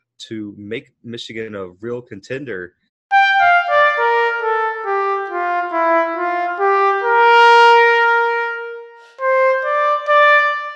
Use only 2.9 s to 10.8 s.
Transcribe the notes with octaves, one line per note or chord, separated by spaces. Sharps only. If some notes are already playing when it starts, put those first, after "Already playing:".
G5
F5
D5
A#4
A4
G4
F4
E4
F4
G4
A#4
C5
D5
D5